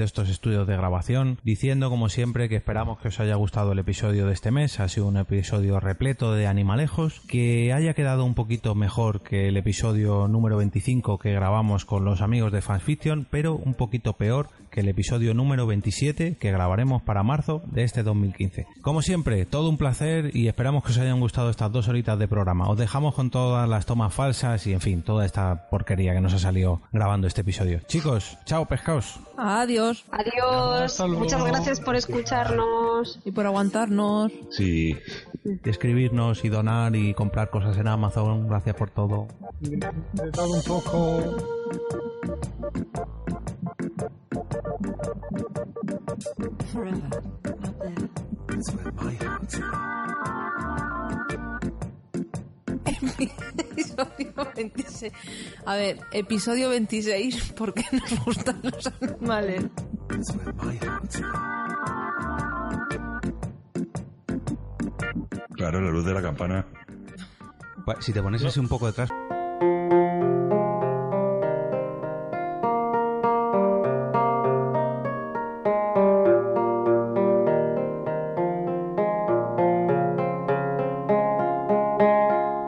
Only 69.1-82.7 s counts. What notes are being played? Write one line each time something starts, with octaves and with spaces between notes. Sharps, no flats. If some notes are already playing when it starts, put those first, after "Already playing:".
Already playing: C4 A#4
F4
F3
F3
C3
G#3
C3
G3
D#3
C4
D#3
F4
A#3
A#4
A#3
G3
C3
A#3
C3
D#4
C#5
A#4
G#3
G3
A#2
A#3
A#2
G3
D#3
C4
D#3
F3
C4
G#3
A#2
F3
C#3
C4
C#3
C4
G#3
F4
G#3
G#3
F4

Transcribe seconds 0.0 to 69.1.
estos estudios de grabación, diciendo como siempre que esperamos que os haya gustado el episodio de este mes. Ha sido un episodio repleto de animalejos, que haya quedado un poquito mejor que el episodio número 25 que grabamos con los amigos de Fanfiction, pero un poquito peor que el episodio número 27 que grabaremos para marzo de este 2015. Como siempre, todo un placer y esperamos que os hayan gustado estas dos horitas de programa. Os dejamos con todas las tomas falsas y en fin, toda esta porquería que nos ha salido grabando este episodio. Chicos, chao pescados. Adiós. Adiós. Hasta luego. Muchas gracias por escucharnos. Y por aguantarnos. Sí. Y escribirnos y donar y comprar cosas en Amazon. Gracias por todo. De todo un poco. Episodio 26. A ver, episodio 26, ¿por qué nos gustan los animales? Claro, la luz de la campana. Pa- Si te pones así un poco detrás